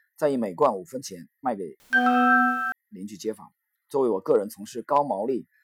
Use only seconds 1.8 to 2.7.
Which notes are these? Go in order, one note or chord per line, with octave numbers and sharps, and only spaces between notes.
B3 G6
E6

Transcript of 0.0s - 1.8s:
再以每罐五分钱卖给